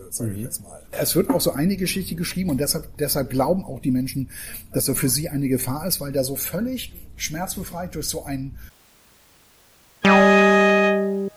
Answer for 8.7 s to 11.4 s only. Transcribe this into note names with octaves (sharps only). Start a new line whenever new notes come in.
G3 D#5 G#5